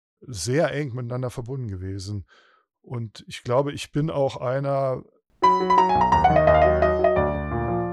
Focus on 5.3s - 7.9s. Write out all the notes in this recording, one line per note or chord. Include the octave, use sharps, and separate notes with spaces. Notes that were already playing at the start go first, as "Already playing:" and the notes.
F#3 B5
F#3
B5
F#3 A#5
G#5
B1
A#5
D#2 A#5
F#5
D#3
D#5
D#2 D#5
F5
F#3 D#5
F#3 D#5
F#3
D#5
D2 D5
D2
A#2
F3